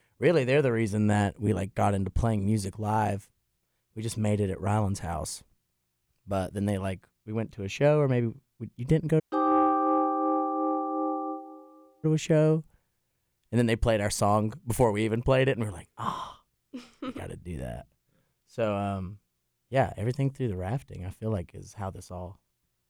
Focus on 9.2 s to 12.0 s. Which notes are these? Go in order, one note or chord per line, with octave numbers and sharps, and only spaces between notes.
D#4 G4 C5 G5 G#5 D6